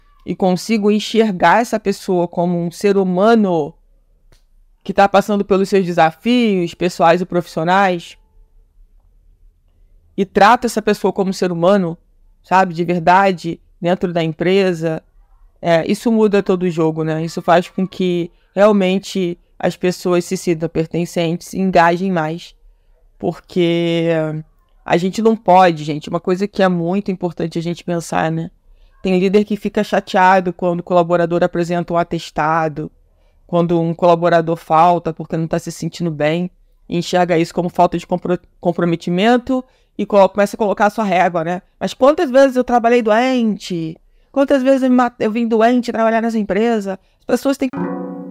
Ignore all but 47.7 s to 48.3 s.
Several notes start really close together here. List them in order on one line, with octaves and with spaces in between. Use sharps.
C#4 F3 F#3 B3